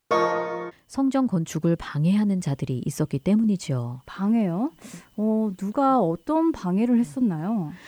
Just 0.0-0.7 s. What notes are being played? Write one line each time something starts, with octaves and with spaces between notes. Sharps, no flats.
F3 A#4 D#5 C#6